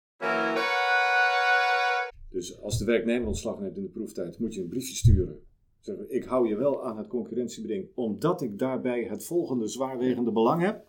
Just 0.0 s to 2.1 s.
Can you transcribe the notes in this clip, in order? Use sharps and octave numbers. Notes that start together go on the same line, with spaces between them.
E3 F#3 A#3 C#4 E4 A#4
A#4 B4 C#5 F#5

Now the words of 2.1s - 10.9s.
Dus als de werknemer ontslag neemt in de proeftijd, moet je een briefje sturen. Ik hou je wel aan het concurrentiebeding, omdat ik daarbij het volgende zwaarwegende belang heb.